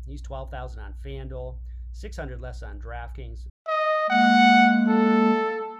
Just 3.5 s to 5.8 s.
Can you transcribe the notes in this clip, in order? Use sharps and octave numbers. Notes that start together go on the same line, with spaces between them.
D#5
G#3 A#3 F#5
A4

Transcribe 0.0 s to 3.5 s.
He's 12,000 on FanDuel, 600 less on DraftKings.